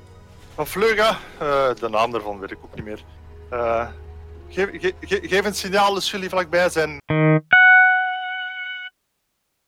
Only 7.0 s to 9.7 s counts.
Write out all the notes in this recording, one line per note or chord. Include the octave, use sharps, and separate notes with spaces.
D#3
F#5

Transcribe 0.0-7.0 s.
van Vleuga. Eh, de naam daarvan weet ik ook niet meer. Eh, geef, ge- ge- geef een signaal als jullie vlakbij zijn.